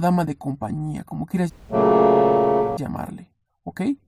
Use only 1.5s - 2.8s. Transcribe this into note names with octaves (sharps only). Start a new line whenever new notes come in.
A#2 C#3 F#3 A3 A#3